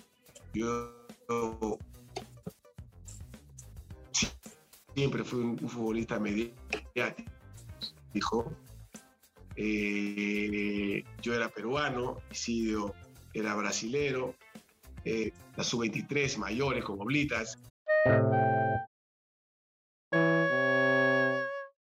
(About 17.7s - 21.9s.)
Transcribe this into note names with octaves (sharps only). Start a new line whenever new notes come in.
D#5
A2 C3
G5
E3 C#5
C3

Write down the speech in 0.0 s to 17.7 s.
yo siempre fui un, futbolista mediático. Eh, yo era peruano, Isidio era brasilero, eh, la sub-23 mayores con oblitas.